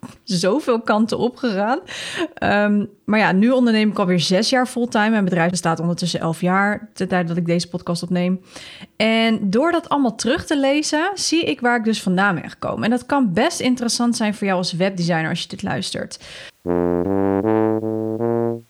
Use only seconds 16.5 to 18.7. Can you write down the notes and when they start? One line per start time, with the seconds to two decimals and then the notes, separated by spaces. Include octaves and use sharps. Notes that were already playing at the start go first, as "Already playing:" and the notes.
16.67 F2
17.05 G2
17.43 A2
17.82 A2
18.19 A#2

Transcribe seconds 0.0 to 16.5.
zoveel kanten opgegaan. Um, maar ja, nu onderneem ik alweer zes jaar fulltime. Mijn bedrijf bestaat ondertussen elf jaar, de tijd dat ik deze podcast opneem. En door dat allemaal terug te lezen, zie ik waar ik dus vandaan ben gekomen. En dat kan best interessant zijn voor jou als webdesigner als je dit luistert.